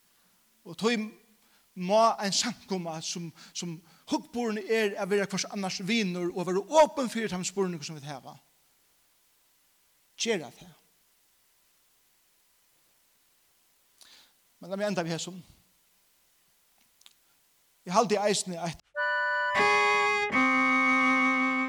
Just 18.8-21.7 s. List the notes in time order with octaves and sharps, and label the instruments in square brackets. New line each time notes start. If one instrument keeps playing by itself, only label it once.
[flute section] D5 B5 [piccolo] F#6
[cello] G#4 [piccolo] C#6
[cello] C4 [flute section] C#6 D#6 [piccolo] C#7